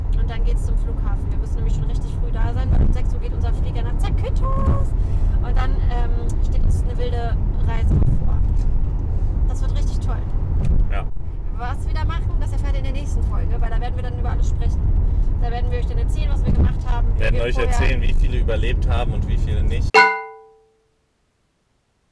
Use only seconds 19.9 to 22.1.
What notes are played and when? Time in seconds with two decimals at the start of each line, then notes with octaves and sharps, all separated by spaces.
19.94 A4 G5 B5 F#6 C7